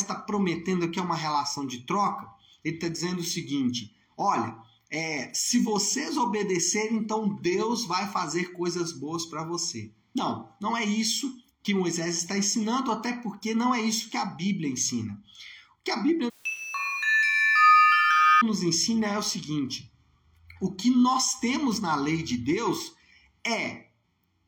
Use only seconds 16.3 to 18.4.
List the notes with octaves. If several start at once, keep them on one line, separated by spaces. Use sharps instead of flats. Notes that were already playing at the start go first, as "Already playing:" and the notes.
E7
C#6
A6
D7
D#6
F6
G6